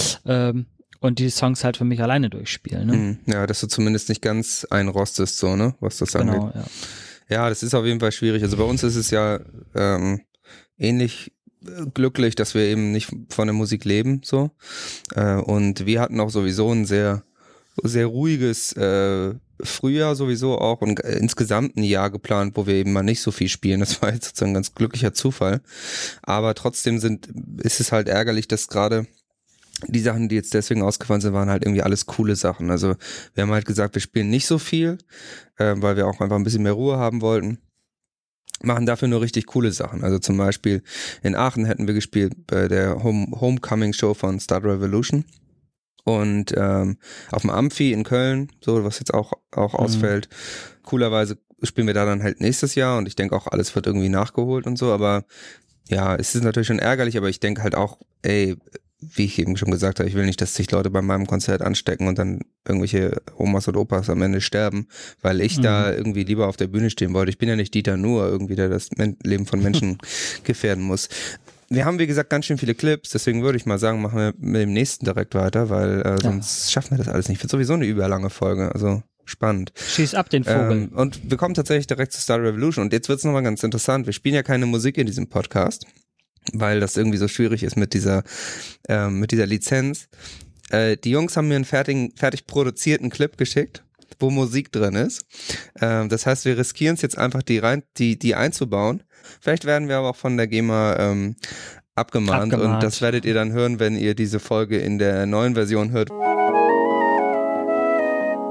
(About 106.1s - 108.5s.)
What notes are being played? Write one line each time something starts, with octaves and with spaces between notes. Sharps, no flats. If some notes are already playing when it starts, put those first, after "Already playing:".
Already playing: G#3
F#5
E4
F#5
A#2 G#5
C#4 A#5
B5
G#3
A#5
E4
F#5
G#3 E5
B2
E5
B2
D#4 D#5
G#3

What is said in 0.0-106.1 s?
ähm, und die Songs halt für mich alleine durchspiele. Ne? Mhm. Ja, dass du zumindest nicht ganz einrostest, so, ne, was das angeht. Genau, ja. Ja, das ist auf jeden Fall schwierig. Also bei uns ist es ja ähm, ähnlich äh, glücklich, dass wir eben nicht von der Musik leben, so. Äh, und wir hatten auch sowieso ein sehr, sehr ruhiges äh, Frühjahr sowieso auch und äh, insgesamt ein Jahr geplant, wo wir eben mal nicht so viel spielen. Das war jetzt sozusagen ein ganz glücklicher Zufall. Aber trotzdem sind, ist es halt ärgerlich, dass gerade die Sachen, die jetzt deswegen ausgefallen sind, waren halt irgendwie alles coole Sachen. Also wir haben halt gesagt, wir spielen nicht so viel, äh, weil wir auch einfach ein bisschen mehr Ruhe haben wollten. Machen dafür nur richtig coole Sachen. Also zum Beispiel in Aachen hätten wir gespielt bei der Home Homecoming Show von Star Revolution. Und ähm, auf dem Amphi in Köln, so was jetzt auch, auch Mhm. ausfällt. Coolerweise spielen wir da dann halt nächstes Jahr und ich denke auch, alles wird irgendwie nachgeholt und so, aber ja, es ist natürlich schon ärgerlich, aber ich denke halt auch, ey, wie ich eben schon gesagt habe, ich will nicht, dass sich Leute bei meinem Konzert anstecken und dann irgendwelche Omas und Opas am Ende sterben, weil ich Mhm. da irgendwie lieber auf der Bühne stehen wollte. Ich bin ja nicht Dieter Nuhr, irgendwie, der das Leben von Menschen gefährden muss. Wir haben, wie gesagt, ganz schön viele Clips, deswegen würde ich mal sagen, machen wir mit dem nächsten direkt weiter, weil äh, sonst schaffen wir das alles nicht. Wird sowieso eine überlange Folge, also spannend. Schieß ab den Vogel. Ähm, und wir kommen tatsächlich direkt zu Star Revolution. Und jetzt wird's noch nochmal ganz interessant. Wir spielen ja keine Musik in diesem Podcast, weil das irgendwie so schwierig ist mit dieser, ähm, mit dieser Lizenz. Äh, die Jungs haben mir einen fertigen, fertig produzierten Clip geschickt, wo Musik drin ist. Ähm, das heißt, wir riskieren es jetzt einfach, die rein, die, die einzubauen. Vielleicht werden wir aber auch von der GEMA ähm, abgemahnt, Abgemahnt. und das werdet ihr dann hören, wenn ihr diese Folge in der neuen Version hört,